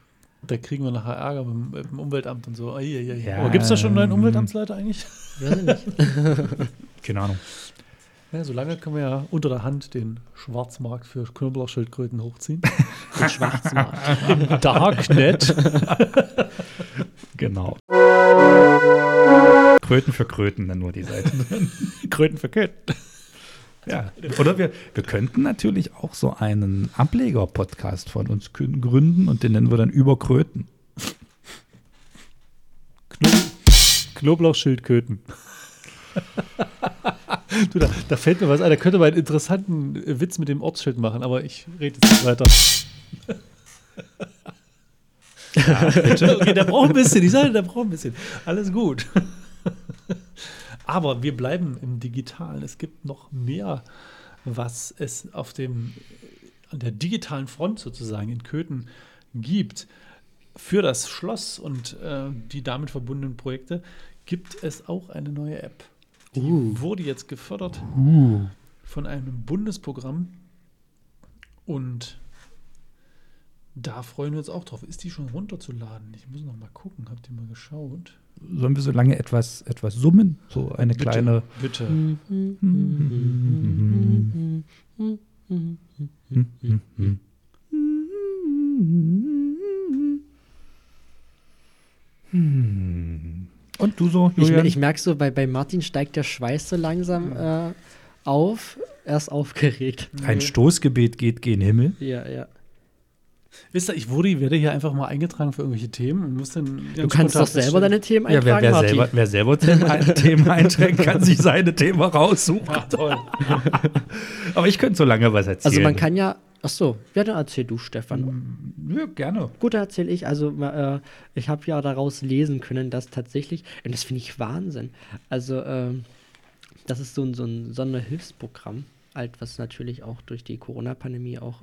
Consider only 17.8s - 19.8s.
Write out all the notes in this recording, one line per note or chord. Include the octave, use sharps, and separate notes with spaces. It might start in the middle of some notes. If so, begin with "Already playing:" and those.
F#3 B4
D3 B4
D3
C#4